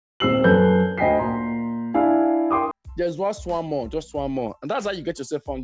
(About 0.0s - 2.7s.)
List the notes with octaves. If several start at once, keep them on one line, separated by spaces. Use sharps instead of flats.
D#1 C4 E6 C7 F#7
F#2 A4 B4 G6
D2 D#5 G5 G#5 B6 C7
A#2 A#5 C6
D4 E4 F5 G#5
A#4 G5 C6 D6 D#6